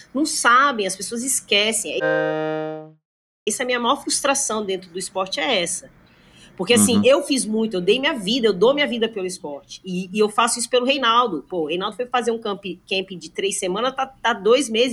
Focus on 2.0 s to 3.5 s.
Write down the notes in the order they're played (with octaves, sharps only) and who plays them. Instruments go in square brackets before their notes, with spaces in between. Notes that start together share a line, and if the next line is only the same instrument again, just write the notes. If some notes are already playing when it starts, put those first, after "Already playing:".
Already playing: [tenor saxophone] D#3 [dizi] C5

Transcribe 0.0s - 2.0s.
não sabem, as pessoas esquecem.